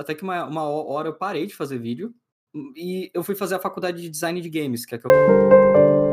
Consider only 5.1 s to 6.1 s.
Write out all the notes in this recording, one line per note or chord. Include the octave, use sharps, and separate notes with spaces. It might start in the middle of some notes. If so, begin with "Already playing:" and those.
Already playing: D3 C5
G3 A#4
C5
D3 D5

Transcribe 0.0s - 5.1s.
Até que uma, uma hora eu parei de fazer vídeo e eu fui fazer a faculdade de design de games, que é a que eu